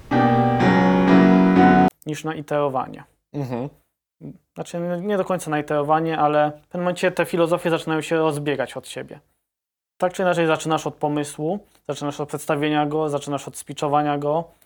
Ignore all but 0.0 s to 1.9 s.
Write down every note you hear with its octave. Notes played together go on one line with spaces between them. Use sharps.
B2 A#3 D4 G4
C#2 C#3 F#3 C#4
C#3 F#3 A#3 E4 B4
F#2 D3 F#3 B3 F#4